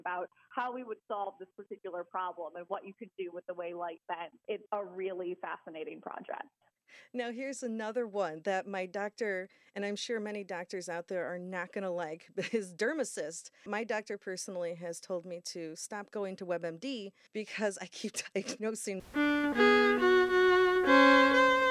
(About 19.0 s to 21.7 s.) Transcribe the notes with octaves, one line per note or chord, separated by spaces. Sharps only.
D4
B3 G#4
F#4
F#4
C#4 C5
C5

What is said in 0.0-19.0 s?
about how we would solve this particular problem and what you could do with the way light bends. It's a really fascinating project. Now, here's another one that my doctor, and I'm sure many doctors out there are not going to like, is DermAssist. My doctor personally has told me to stop going to WebMD because I keep diagnosing